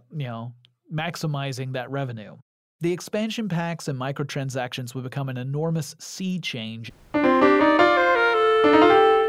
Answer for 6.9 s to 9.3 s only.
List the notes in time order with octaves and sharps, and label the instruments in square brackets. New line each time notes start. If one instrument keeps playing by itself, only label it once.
[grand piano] D4
[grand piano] C4 [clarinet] F4
[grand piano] D4 [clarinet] G4
[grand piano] D#4 [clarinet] D5
[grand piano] F4 [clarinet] D5
[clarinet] C5
A#4
A4
[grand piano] D4
D#4
F4
G4